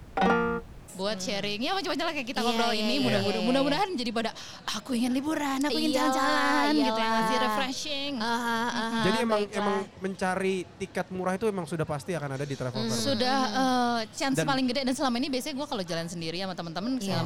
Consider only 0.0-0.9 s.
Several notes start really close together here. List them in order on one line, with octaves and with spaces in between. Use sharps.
D#3 F#3 A#3 F3